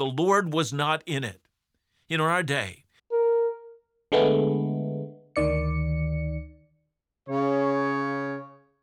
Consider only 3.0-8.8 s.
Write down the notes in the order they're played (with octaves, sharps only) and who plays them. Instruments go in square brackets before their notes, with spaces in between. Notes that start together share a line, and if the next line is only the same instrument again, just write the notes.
[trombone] A#4
[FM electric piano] D3 G#3 A3 B3
D2 D#3 D5 C#7
[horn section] C#3 C#5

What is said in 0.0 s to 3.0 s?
Lord was not in it? In our day,